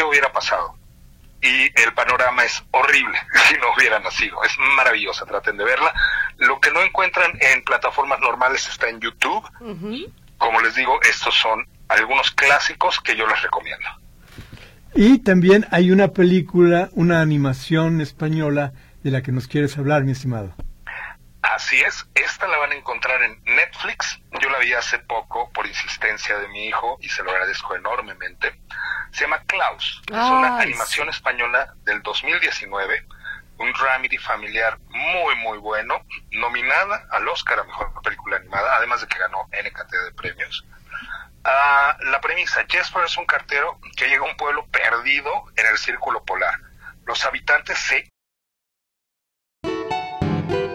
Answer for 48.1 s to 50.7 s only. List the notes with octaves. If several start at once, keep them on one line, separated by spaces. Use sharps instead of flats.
E4 F#4 A4
F#5 A5
G2 D3 E3 F3 G3 G#3
F4 G4 B4